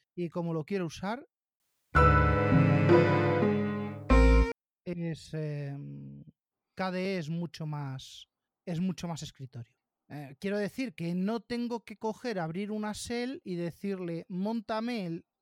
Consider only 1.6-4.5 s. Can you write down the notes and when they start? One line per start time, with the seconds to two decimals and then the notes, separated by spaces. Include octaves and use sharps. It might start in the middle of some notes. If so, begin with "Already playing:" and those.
1.95 D2 G#2 D3 B4 E6 F#6
2.52 C#3 E3 C4
2.89 F3 B4
3.42 G#3
4.10 A1 C4 A#4